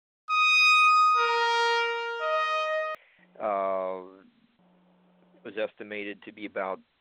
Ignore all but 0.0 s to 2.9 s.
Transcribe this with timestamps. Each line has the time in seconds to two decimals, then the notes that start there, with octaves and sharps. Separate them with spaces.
0.30 D#6
1.17 A#4
2.21 D#5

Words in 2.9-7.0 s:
uh, was estimated to be about